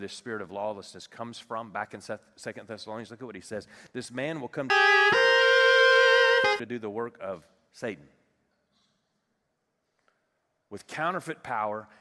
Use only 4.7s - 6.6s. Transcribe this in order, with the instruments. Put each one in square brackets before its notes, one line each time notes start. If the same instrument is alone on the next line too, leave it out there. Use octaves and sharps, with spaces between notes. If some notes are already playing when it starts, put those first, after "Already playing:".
Already playing: [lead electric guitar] G4 [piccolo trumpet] G#4
[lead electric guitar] A#4 [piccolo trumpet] C5
[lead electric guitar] G#4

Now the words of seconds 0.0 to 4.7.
this spirit of lawlessness comes from back in Second Thessalonians. Look at what he says. This man will come